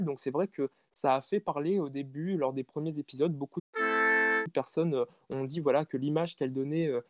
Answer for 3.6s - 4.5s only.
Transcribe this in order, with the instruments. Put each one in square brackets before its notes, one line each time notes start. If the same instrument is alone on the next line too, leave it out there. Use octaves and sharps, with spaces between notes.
[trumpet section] A3 C4 E4 A4